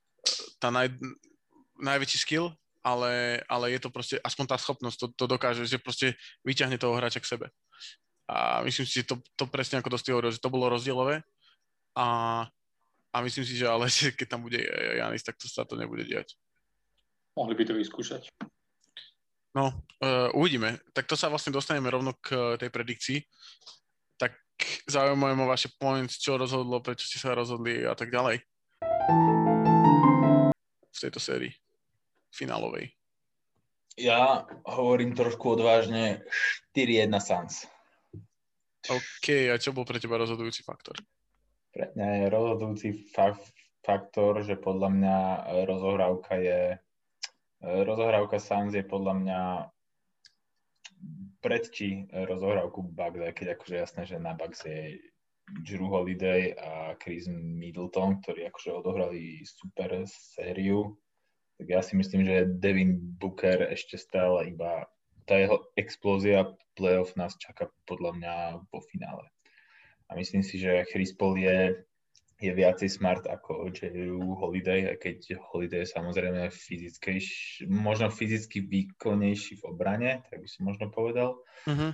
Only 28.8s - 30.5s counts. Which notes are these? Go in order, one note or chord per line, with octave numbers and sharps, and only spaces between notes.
E5
F5
G5
E3 A5
A#5
A3 A5
A3 F5
E3 A5
D3 A#5
C4 C6
D3 E5